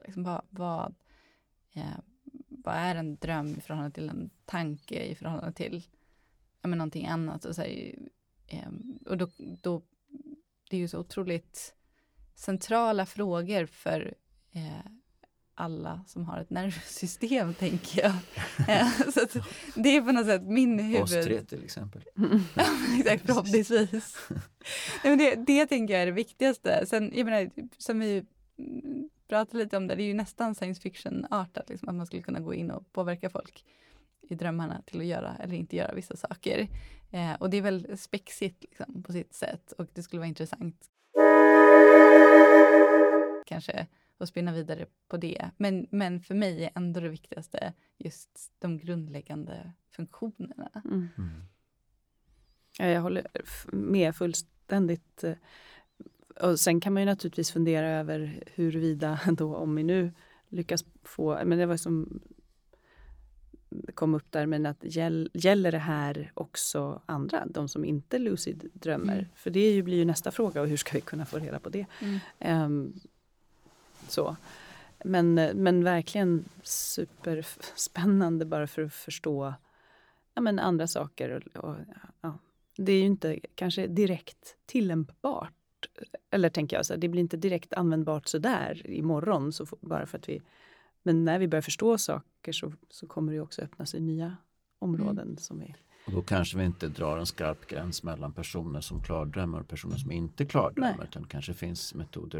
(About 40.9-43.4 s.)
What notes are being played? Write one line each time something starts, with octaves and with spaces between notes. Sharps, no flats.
D#4 G#4 B4 D5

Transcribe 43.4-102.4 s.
kanske att spinna vidare på det. Men, men för mig är ändå det viktigaste just de grundläggande funktionerna. Mm. Mm. Ja, jag håller med fullständigt. Och sen kan man ju naturligtvis fundera över huruvida då, om vi nu lyckas få, men det var som kom upp där, men att gäll, gäller det här också andra, de som inte lucid drömmer? Mm. För det ju, blir ju nästa fråga och hur ska vi kunna få reda på det? Mm. Um, så. men, men verkligen superspännande bara för att förstå ja, men andra saker. Och, och, ja. Det är ju inte kanske direkt tillämpbart. Eller tänker jag, så här, det blir inte direkt användbart sådär imorgon. Så bara för att vi, men när vi börjar förstå saker så, så kommer det också öppna sig nya områden. Mm. som vi och då kanske vi inte drar en skarp gräns mellan personer som klardrömmer och personer som inte klardrömmer. Utan det kanske finns metoder